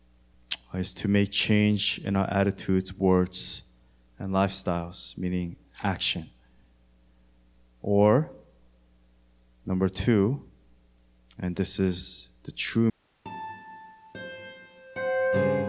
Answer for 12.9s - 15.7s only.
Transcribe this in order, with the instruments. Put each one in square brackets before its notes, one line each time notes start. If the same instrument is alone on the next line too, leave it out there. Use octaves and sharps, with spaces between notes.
[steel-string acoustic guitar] A5
C5
[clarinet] C5 [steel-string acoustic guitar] F#5
[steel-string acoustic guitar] G2 C#3 G#4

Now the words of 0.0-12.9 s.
is to make change in our attitudes, words, and lifestyles, meaning action. Or, number two, and this is the true